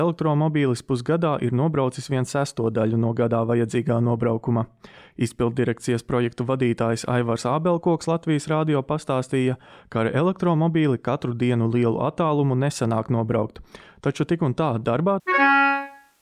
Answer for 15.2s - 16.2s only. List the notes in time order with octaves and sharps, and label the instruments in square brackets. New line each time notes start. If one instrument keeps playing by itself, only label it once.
[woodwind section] F#4
C#5
C#4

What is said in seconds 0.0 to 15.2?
elektromobīlis pusgadā ir nobraucis viens sesto daļu no gadā vajadzīgā nobraukuma. Izpildu direkcijas projektu vadītājs Aivars Ābelkoks Latvijas rādio pastāstīja, ka ar elektromobīli katru dienu lielu attālumu nesanāk nobraukt, taču tik un tā darbā